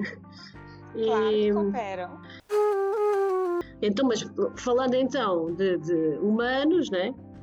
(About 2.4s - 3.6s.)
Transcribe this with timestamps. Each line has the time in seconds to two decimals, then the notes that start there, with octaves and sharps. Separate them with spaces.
2.51 G#4
2.73 G4
2.93 A#4
2.97 G#4
3.14 G4
3.30 F#4
3.46 F4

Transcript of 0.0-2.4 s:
Claro e, que cooperam.